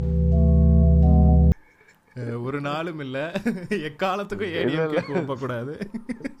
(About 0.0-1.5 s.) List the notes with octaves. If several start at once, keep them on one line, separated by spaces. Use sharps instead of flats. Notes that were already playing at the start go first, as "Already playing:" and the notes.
Already playing: D2 C3 E3
A3
G#3 B3